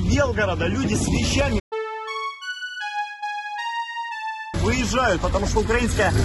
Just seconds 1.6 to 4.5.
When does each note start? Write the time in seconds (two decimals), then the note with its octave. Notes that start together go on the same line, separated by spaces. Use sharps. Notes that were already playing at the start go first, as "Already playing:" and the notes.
1.72 A4
2.07 C#6
2.41 F#6
2.80 G#5
3.22 G#5
3.58 A#5
4.11 A5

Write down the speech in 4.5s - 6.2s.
выезжают, потому что украинская